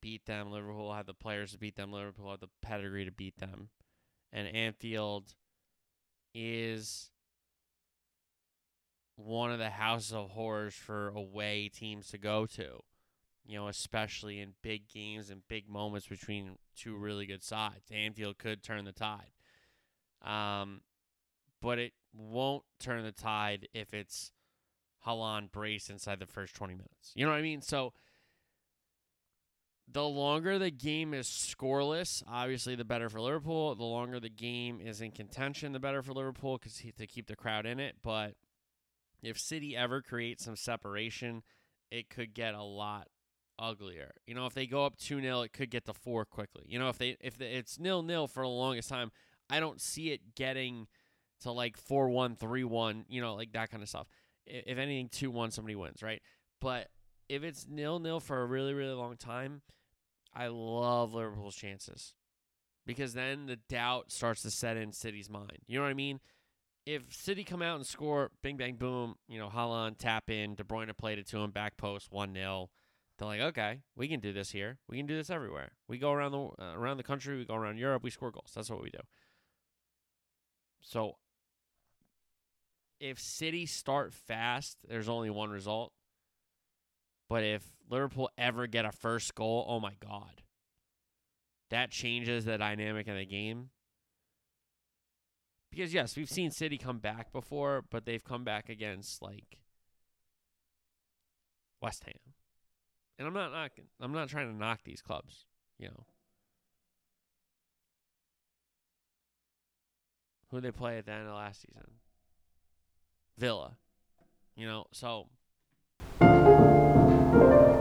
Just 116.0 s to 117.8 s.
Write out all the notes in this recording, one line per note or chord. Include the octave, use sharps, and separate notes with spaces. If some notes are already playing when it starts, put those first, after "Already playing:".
D2 D3 F3 F5
G#4
D2 D3 F3
D2 C3 F3
D2 C3 F3 A#4
C5
D5
D#5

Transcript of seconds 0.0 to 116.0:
beat them. Liverpool have the players to beat them. Liverpool have the pedigree to beat them. And Anfield is one of the houses of horrors for away teams to go to. You know, especially in big games and big moments between two really good sides. Anfield could turn the tide. Um, but it won't turn the tide if it's Haaland brace inside the first 20 minutes. You know what I mean? So the longer the game is scoreless, obviously the better for Liverpool. The longer the game is in contention, the better for Liverpool because to keep the crowd in it. But if City ever creates some separation, it could get a lot uglier. You know, if they go up 2-0, it could get to 4 quickly. You know, if they if it's nil-nil for the longest time, I don't see it getting to like 4-1, 3-1, you know, like that kind of stuff. If anything 2-1 somebody wins, right? But if it's nil-nil for a really really long time, I love Liverpool's chances because then the doubt starts to set in City's mind. You know what I mean? If City come out and score, bing, bang, boom, you know, Haaland tap in, De Bruyne played it to him, back post, 1 0. They're like, okay, we can do this here. We can do this everywhere. We go around the uh, around the country, we go around Europe, we score goals. That's what we do. So if City start fast, there's only one result. But if Liverpool ever get a first goal, oh my God. That changes the dynamic of the game. Because, yes, we've seen City come back before, but they've come back against, like, West Ham. And I'm not knocking, I'm not trying to knock these clubs, you know. Who they play at the end of last season? Villa. You know, so